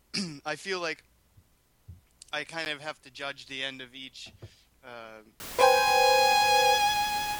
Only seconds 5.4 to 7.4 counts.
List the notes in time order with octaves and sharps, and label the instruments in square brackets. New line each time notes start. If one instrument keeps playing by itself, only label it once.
[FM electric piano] B4 C5 G5 [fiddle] G#5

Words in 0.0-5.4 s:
I feel like I kind of have to judge the end of each, uh,